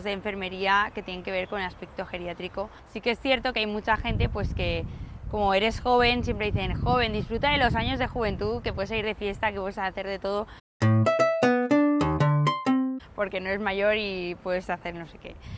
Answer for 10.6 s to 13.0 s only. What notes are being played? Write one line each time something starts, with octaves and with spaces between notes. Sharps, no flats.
A2
E5
E5
B3
D4
D#2
D3
C6
C4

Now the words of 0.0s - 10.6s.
de enfermería que tienen que ver con el aspecto geriátrico. Sí que es cierto que hay mucha gente pues que como eres joven, siempre dicen, joven, disfruta de los años de juventud, que puedes ir de fiesta, que puedes hacer de todo,